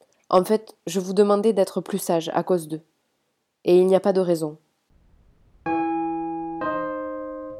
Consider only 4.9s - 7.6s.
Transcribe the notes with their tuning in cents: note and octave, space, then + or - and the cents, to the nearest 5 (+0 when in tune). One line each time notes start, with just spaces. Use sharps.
E3 +0 G#5 -20 C#6 +0
D#4 -35 C5 +5 D#5 +0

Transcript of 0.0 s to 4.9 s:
en fait, je vous demandais d'être plus sage à cause d'eux. Et il n'y a pas de raison.